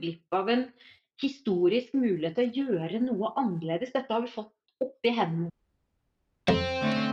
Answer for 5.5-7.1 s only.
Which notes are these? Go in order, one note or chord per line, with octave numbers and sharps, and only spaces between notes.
F2 C4
D3 A3 C#4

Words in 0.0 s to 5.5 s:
glipp av en historisk mulighet til å gjøre noe annerledes. Dette har vi fått oppi hendene